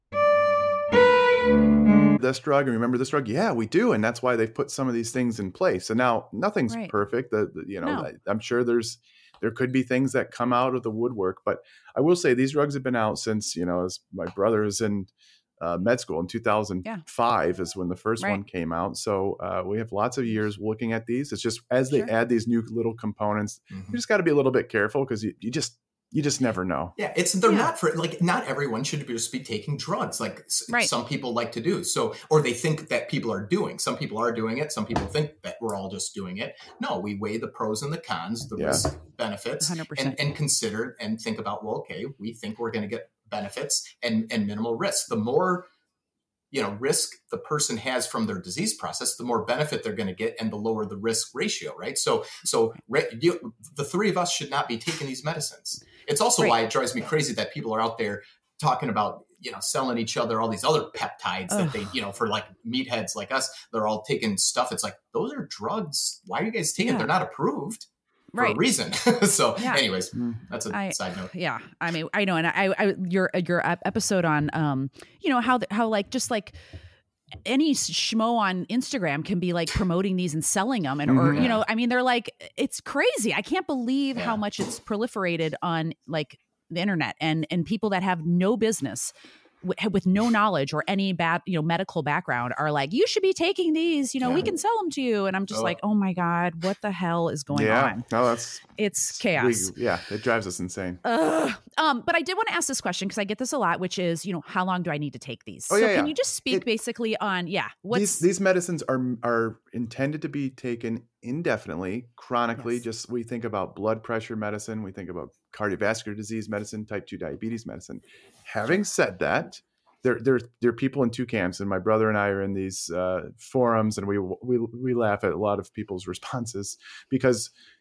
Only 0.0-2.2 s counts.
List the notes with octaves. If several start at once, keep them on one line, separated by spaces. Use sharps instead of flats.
D5
A#4 B4
D2
D3 G#3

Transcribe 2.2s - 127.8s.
this drug and remember this drug. Yeah, we do, and that's why they've put some of these things in place. And now nothing's Right. perfect. The, the- you know No. I, I'm sure there's there could be things that come out of the woodwork, but I will say these rugs have been out since you know as my brother is in. Uh, med school in 2005 is when the first Right. one came out. So uh, we have lots of years looking at these. It's just as they Sure. add these new little components, Mhm. you just got to be a little bit careful because you, you just you just never know. Yeah, it's they're Yeah. not for like not everyone should just be taking drugs like s- Right. some people like to do. So or they think that people are doing. Some people are doing it. Some people think that we're all just doing it. No, we weigh the pros and the cons, the Yeah. risk benefits, 100%. and, and consider and think about well, okay, we think we're going to get benefits and and minimal risk. The more you know risk the person has from their disease process the more benefit they're going to get and the lower the risk ratio right so so you, the three of us should not be taking these medicines it's also Right. why it drives me crazy that people are out there talking about you know selling each other all these other peptides Ugh. that they you know for like meatheads like us they're all taking stuff it's like those are drugs why are you guys taking Yeah. they're not approved for Right. a reason so Yeah. anyways Mm. that's a I- side note yeah i mean i know and i, I your your episode on um you know how the, how like just like any schmo on Instagram can be like promoting these and selling them and or Mhm. you know I mean they're like it's crazy I can't believe Yeah. how much it's proliferated on like the internet and and people that have no business w- with no knowledge or any bad you know medical background are like you should be taking these you know we can sell them to you and I'm just Oh. like oh my god what the hell is going yeah, on no, that's it's we, chaos yeah, it drives us insane. Ugh. Um, but I did want to ask this question because I get this a lot, which is, you know, how long do I need to take these? Oh, so yeah, can yeah. you just speak It- basically on, yeah, what's these these medicines are are intended to be taken indefinitely, chronically. Yes. Just we think about blood pressure medicine, we think about cardiovascular disease medicine, type two diabetes medicine. Having said that, there there there are people in two camps, and my brother and I are in these uh, forums, and we we we laugh at a lot of people's responses because